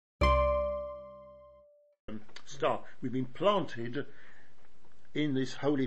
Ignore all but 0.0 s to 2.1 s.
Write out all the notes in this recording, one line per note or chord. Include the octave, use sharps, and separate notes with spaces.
C2 D5 C6